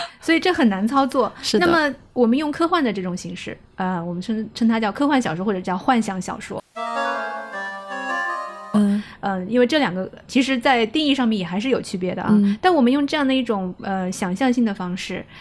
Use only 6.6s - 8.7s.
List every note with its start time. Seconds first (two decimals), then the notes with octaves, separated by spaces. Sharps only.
6.76 A#3 E5
6.86 D#5
6.95 C#4 C#5
7.04 B4
7.14 A3 C5
7.33 A3
7.52 G3 D5
7.71 G3
7.90 C4 C#5
8.09 F4 D5
8.28 F4 D#5
8.47 G3